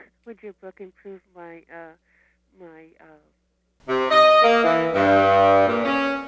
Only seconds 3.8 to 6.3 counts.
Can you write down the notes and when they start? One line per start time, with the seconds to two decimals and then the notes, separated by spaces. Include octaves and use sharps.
3.88 C3
4.10 D#5
4.42 A#3
4.63 E3
4.93 G2
5.67 A#2
5.84 C#4